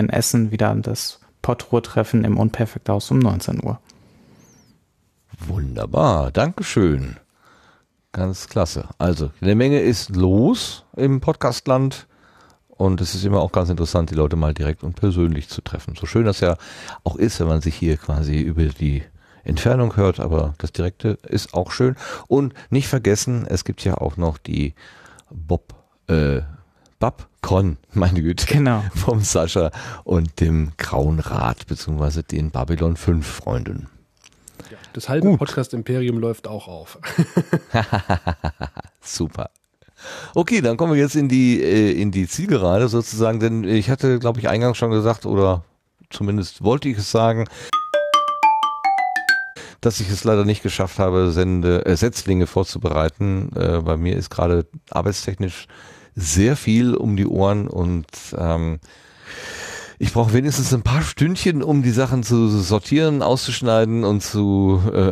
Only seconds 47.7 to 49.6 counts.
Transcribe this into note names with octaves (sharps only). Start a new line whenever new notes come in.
D#6
D5
D6
D6
A5
D6
G5
F#5
A6
G6